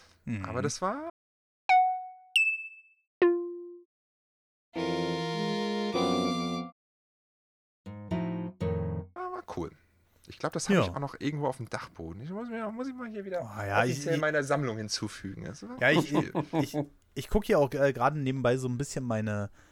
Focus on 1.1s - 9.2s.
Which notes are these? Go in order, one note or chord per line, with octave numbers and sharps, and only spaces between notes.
F#5
E7
F4
F2 E3 F4 A#4
G#3
F#2 F3 B3 C4 F5 D6
F2
G#2
A2 F3 D#4 E4 F#4 E5
F2 A2 D#3 C#5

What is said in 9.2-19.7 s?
war cool. Ich glaube, das habe Mhm. Ja. ich auch noch irgendwo auf dem Dachboden. Ich muss, mir, muss ich mal hier wieder Oh, ja, ich- ich- meiner Sammlung hinzufügen. Ja, ich, ich, ich gucke ja auch äh, gerade nebenbei so ein bisschen meine